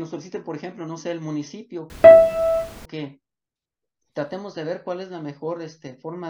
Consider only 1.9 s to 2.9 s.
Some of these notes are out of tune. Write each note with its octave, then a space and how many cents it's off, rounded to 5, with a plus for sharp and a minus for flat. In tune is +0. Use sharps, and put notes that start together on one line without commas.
E5 -10